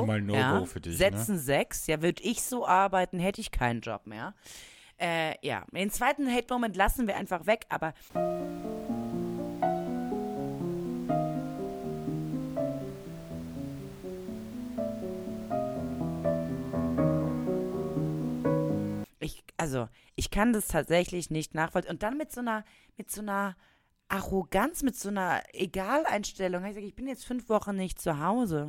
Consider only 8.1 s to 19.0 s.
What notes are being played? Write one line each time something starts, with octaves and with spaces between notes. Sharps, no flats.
F3 D#5 F5
D4
A3
A#2
F3
D4
F3 E5 F#5
B3
G#3
C#3
F3
B3
D#3 D#5 F5
C4
G3
D#2
D#3
C4
C#3 D5 E5
G3
E3
E2
C#3
G3
F#3
A2
B3
A2 D5 E5
F#3
A2
C3 D#5 F5
E2
E3
E2 D5 E5
C3
E2
D#3 C#5 D#5
B3
F#3
D#2
D#3
B3
D#3 B4 C#5
G#2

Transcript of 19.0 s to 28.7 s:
ich, also, ich kann das tatsächlich nicht nachvollziehen. Und dann mit so einer, mit so einer Arroganz, mit so einer Egaleinstellung. Ich sage, ich bin jetzt fünf Wochen nicht zu Hause.